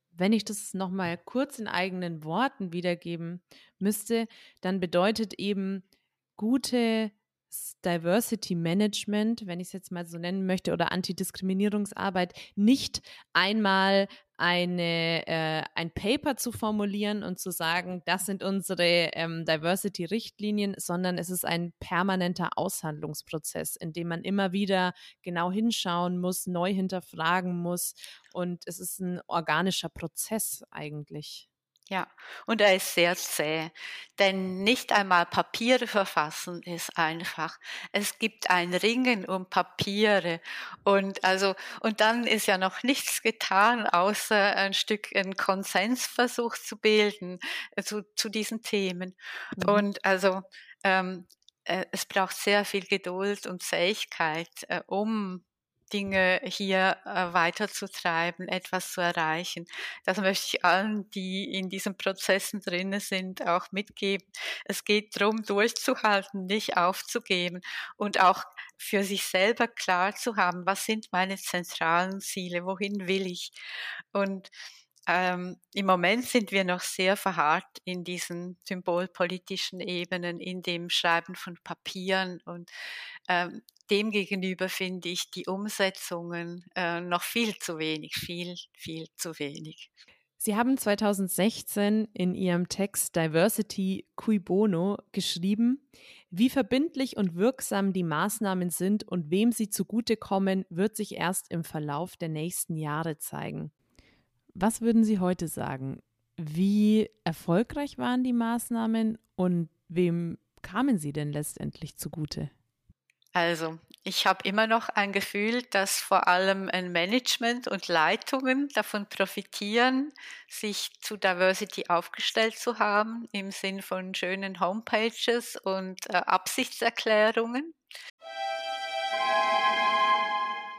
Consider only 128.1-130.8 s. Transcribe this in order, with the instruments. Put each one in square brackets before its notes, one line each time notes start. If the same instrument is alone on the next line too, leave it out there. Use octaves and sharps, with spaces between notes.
[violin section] E5 G5
[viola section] G#5 C6